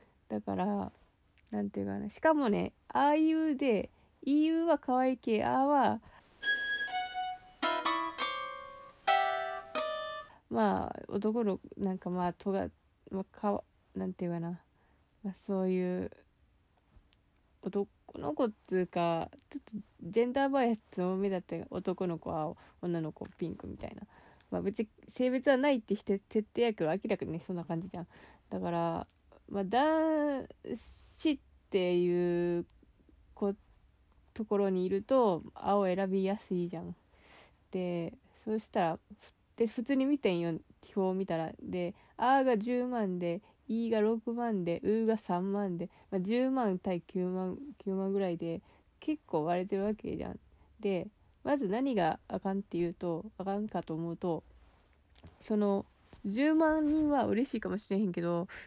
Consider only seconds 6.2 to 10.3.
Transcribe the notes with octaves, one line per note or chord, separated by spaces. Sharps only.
G#6
F#5
D#4 F4 B4 E5
E4 D5 C#6 D#6
C5 C#5 D6
G4 D5 E5 F#5
D5 D#5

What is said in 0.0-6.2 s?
だからなんていうかなしかもねああいうで EU は可愛い系ああは